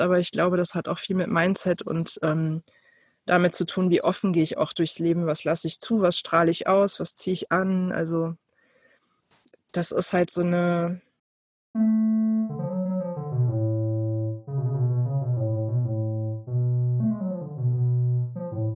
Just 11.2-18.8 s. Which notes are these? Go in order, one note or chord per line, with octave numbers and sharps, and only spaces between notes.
A3
D3
F3
F#3
F#3
F3
D3
B2
A2
C#3
B2
C#3
B2
B2
C#3
B2
B2
A2
A2
B2
A2
B2
A3
G#3
F#3
F3
D3
B2
B2
F3
A2